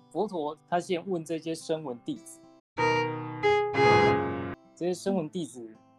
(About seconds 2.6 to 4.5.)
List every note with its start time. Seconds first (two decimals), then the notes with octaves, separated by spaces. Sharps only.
2.78 B2 D#3 A#4
3.43 G#4
3.74 A#2 C#3 G#4
3.83 G#2 B2
3.91 F#2 A#2
3.98 G#2 B2
4.06 F#2 A#2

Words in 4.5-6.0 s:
这些声闻弟子